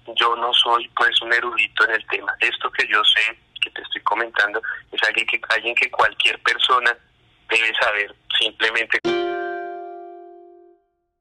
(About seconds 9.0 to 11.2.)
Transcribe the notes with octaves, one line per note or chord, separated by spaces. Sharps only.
F4 G4 D5 G5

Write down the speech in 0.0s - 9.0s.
yo no soy pues un erudito en el tema. Esto que yo sé, que te estoy comentando, es alguien que, alguien que cualquier persona debe saber simplemente